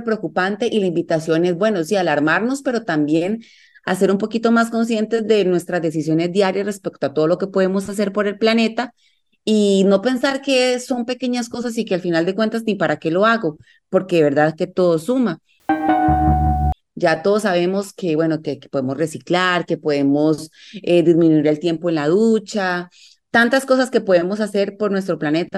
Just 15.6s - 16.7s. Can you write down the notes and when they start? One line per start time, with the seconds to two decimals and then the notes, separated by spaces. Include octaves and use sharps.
15.69 D#4 G5
15.88 D#4 F#5
16.08 D2
16.27 D2
16.46 D2